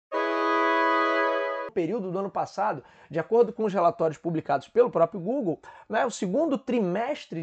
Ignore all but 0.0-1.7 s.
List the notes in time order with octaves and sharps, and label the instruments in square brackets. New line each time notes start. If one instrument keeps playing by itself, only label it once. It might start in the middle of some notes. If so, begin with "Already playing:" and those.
[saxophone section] E4 G#4 B4 C#5 D#5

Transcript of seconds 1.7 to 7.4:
período do ano passado. De acordo com os relatórios publicados pelo próprio Google, né, o segundo trimestre